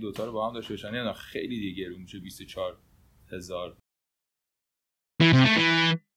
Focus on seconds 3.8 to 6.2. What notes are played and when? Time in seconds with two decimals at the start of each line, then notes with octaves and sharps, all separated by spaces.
5.21 E3
5.33 C3
5.45 A3
5.56 E3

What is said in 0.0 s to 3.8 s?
دوتا رو با هم داشته باشن. خیلی دیگه رو میشه. 24 هزار